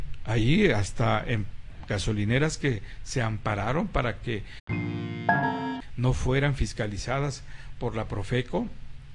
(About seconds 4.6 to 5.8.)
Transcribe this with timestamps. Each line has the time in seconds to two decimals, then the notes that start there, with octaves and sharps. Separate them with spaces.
4.69 G#1 A#2 F3 D4 C7 D#7
5.29 G2 C#3 F5 A5 G#6
5.43 C4 A4 A#5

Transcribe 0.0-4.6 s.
Ahí hasta en gasolineras que se ampararon para que